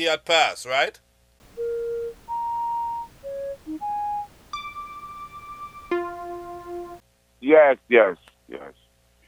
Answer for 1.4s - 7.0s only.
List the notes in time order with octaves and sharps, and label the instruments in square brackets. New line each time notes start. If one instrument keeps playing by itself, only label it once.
[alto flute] A#4
A#5
C#5
D#4
G#5
[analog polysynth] D6
F4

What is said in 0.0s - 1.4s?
had passed, right?